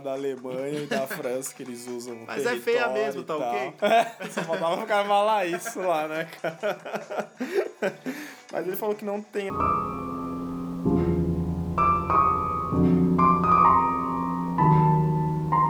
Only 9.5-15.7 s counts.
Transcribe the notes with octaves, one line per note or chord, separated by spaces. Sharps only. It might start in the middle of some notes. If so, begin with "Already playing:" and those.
Already playing: F2 D3 F3 G#3 C#6 D#6
D6 E6
F#1 E2 C#3 F3
D6 E6
C#6 D#6
F2 D3 F#3
C6 D6
D#6
D6
C#6
A#5 C6
D#2 D#3 F#3 A5 B5
A#5 C6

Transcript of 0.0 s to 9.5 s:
da Alemanha e da França que eles usam. Mas é feia mesmo, tá ok? Só faltava o cara falar isso lá, né, cara? Mas ele falou que não tem